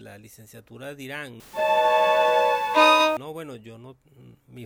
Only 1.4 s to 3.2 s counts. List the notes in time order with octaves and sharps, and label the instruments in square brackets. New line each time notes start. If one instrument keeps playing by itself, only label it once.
[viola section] B4 C#5 A5 [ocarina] D#5
[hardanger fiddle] D#4 D#6 [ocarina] B5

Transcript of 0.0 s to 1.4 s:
la licenciatura dirán,